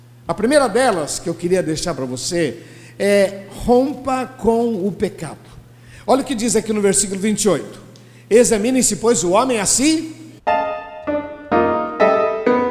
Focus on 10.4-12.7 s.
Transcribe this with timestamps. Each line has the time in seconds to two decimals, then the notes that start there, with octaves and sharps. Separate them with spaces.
10.47 D#5 F5 A5
11.07 D4
11.52 A#3 D#4 F4
12.00 G3 A4 D#5 E5
12.46 B3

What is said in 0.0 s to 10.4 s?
A primeira delas que eu queria deixar para você é rompa com o pecado. Olha o que diz aqui no versículo 28. Examine-se, pois, o homem a si